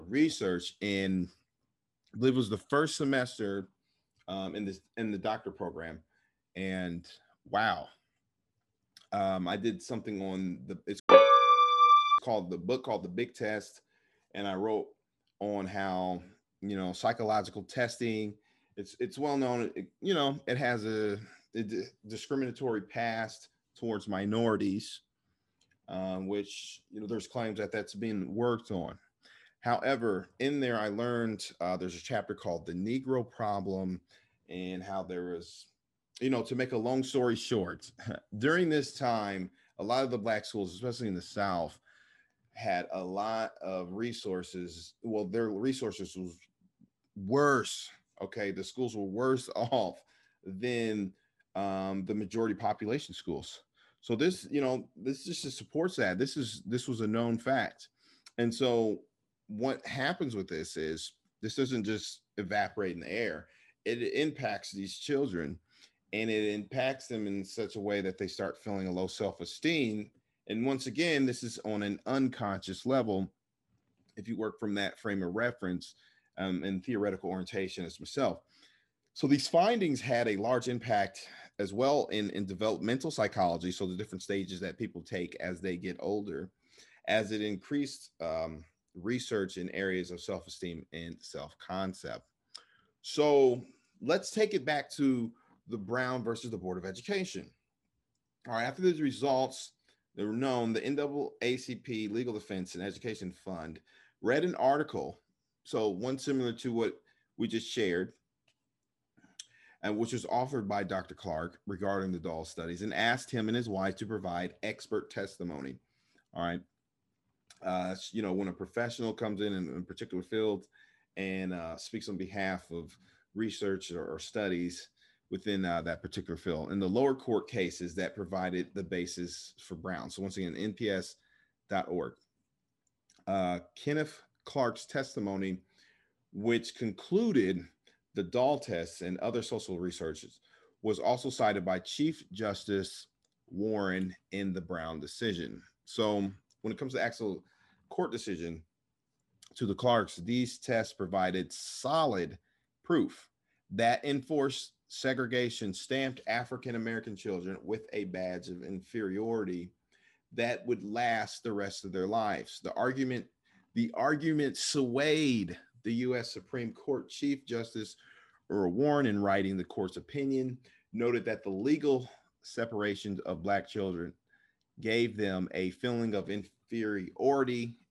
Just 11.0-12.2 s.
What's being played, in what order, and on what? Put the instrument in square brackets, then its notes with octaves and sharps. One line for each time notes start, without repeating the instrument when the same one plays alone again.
[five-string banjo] A4 B4 C#5 [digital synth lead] D6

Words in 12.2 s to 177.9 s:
called the book called The Big Test, and I wrote on how you know psychological testing it's it's well known it, you know it has a, a discriminatory past towards minorities um, which you know there's claims that that's being worked on however in there i learned uh, there's a chapter called the negro problem and how there was you know to make a long story short during this time a lot of the black schools especially in the south had a lot of resources. Well, their resources was worse. Okay, the schools were worse off than um, the majority population schools. So this, you know, this just supports that. This is this was a known fact, and so what happens with this is this doesn't just evaporate in the air. It impacts these children, and it impacts them in such a way that they start feeling a low self esteem and once again, this is on an unconscious level. If you work from that frame of reference um, and theoretical orientation as myself. So these findings had a large impact as well in, in developmental psychology. So the different stages that people take as they get older, as it increased um, research in areas of self-esteem and self-concept. So let's take it back to the Brown versus the Board of Education. All right, after these results, they were known, the NAACP Legal Defense and Education Fund read an article, so one similar to what we just shared, and which was offered by Dr. Clark regarding the doll studies, and asked him and his wife to provide expert testimony. All right. Uh, you know, when a professional comes in in a particular field and uh, speaks on behalf of research or, or studies, within uh, that particular field. In the lower court cases, that provided the basis for Brown. So once again, nps.org. Uh, Kenneth Clark's testimony, which concluded the doll tests and other social researches, was also cited by Chief Justice Warren in the Brown decision. So when it comes to actual court decision to the Clarks, these tests provided solid proof that enforced segregation stamped African American children with a badge of inferiority that would last the rest of their lives. The argument, the argument swayed the U.S. Supreme Court Chief Justice Earl Warren in writing the court's opinion, noted that the legal separation of black children gave them a feeling of inferiority